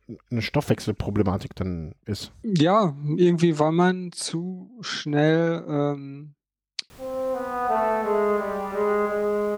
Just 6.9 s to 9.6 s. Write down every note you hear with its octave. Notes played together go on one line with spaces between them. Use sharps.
C4
B3
A3
G#3
G3
G#3
G#3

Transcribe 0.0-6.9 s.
eine Stoffwechselproblematik dann ist. ja, irgendwie, weil man zu schnell ähm,